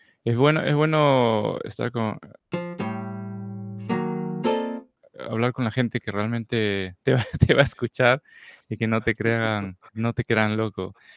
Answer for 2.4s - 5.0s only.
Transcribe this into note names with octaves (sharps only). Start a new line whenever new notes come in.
F3
A2 G3
D#3 F#3 A#3
A#3 C4 F4 A4 D5 D#5